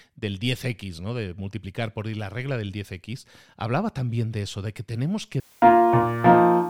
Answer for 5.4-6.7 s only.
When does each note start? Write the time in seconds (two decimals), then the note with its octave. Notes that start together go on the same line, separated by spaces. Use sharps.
5.62 A#3 F4
5.93 A#2
6.24 F3 A#3 D#4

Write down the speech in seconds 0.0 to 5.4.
del 10X, ¿no? de multiplicar por la regla del 10X, hablaba también de eso, de que tenemos que